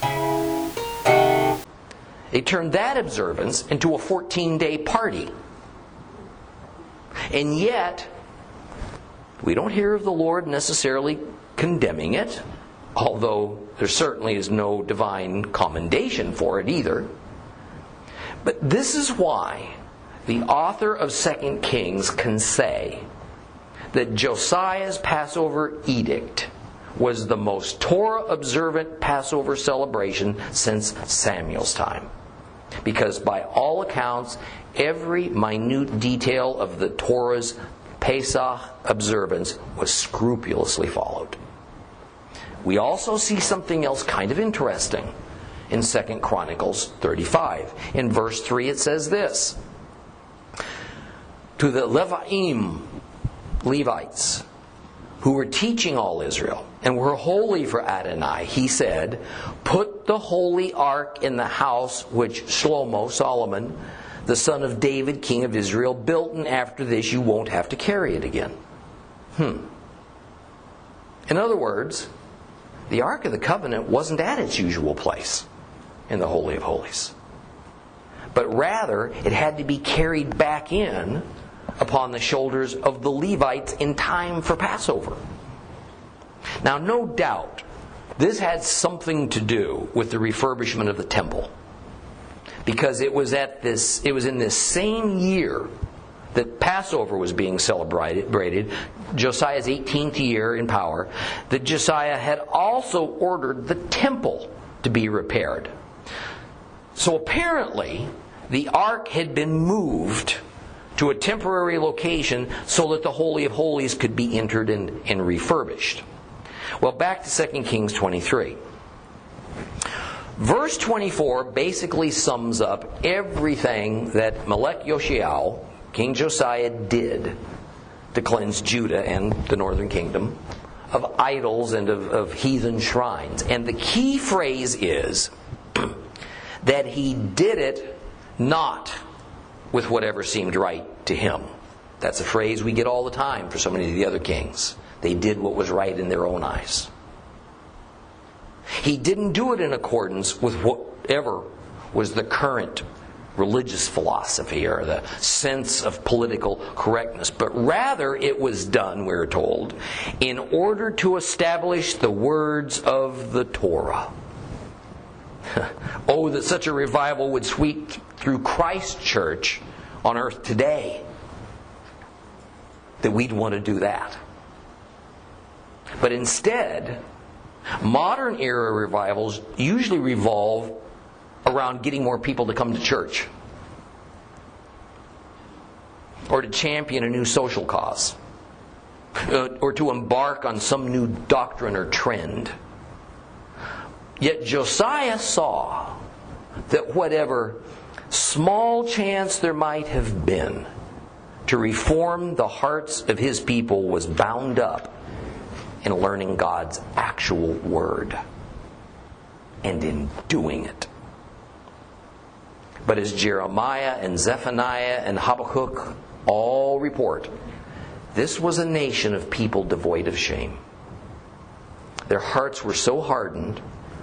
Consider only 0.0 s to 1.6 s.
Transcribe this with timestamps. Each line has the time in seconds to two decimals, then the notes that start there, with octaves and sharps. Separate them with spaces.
0.02 C#3 E4
0.77 A#4
1.05 C3 D#3 A3 F#4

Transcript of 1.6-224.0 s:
they turned that observance into a 14 day party. And yet, we don't hear of the Lord necessarily condemning it, although there certainly is no divine commendation for it either. But this is why the author of 2 Kings can say that Josiah's Passover edict was the most Torah observant Passover celebration since Samuel's time. Because by all accounts, every minute detail of the Torah's Pesach observance was scrupulously followed. We also see something else kind of interesting in 2 Chronicles 35. In verse 3 it says this To the Levaim, Levites, who were teaching all Israel and were holy for Adonai, he said, Put the holy ark in the house which Shlomo, Solomon, the son of David, king of Israel, built, and after this you won't have to carry it again. Hmm. In other words, the Ark of the Covenant wasn't at its usual place in the Holy of Holies. But rather, it had to be carried back in upon the shoulders of the Levites in time for Passover. Now, no doubt, this had something to do with the refurbishment of the temple. Because it was at this it was in this same year that Passover was being celebrated, Josiah's 18th year in power, that Josiah had also ordered the temple to be repaired. So apparently, the ark had been moved to a temporary location so that the Holy of Holies could be entered and, and refurbished. Well, back to 2 Kings 23. Verse 24 basically sums up everything that Melech Yoshiao, King Josiah, did to cleanse Judah and the northern kingdom of idols and of, of heathen shrines. And the key phrase is that he did it not with whatever seemed right to him. That's a phrase we get all the time for so many of the other kings. They did what was right in their own eyes. He didn't do it in accordance with whatever was the current religious philosophy or the sense of political correctness, but rather it was done, we're told, in order to establish the words of the Torah. oh, that such a revival would sweep through Christ Church on earth today. That we'd want to do that. But instead, modern era revivals usually revolve around getting more people to come to church or to champion a new social cause uh, or to embark on some new doctrine or trend. Yet Josiah saw that whatever small chance there might have been to reform the hearts of his people was bound up in learning God's actual word and in doing it. But as Jeremiah and Zephaniah and Habakkuk all report, this was a nation of people devoid of shame. Their hearts were so hardened,